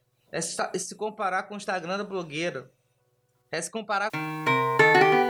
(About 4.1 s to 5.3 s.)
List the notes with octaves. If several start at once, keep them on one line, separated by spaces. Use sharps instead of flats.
D#3
C3 A#4
D#3 A4
F#4
G4
B3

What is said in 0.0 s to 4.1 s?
É se comparar com o Instagram da blogueira. É se comparar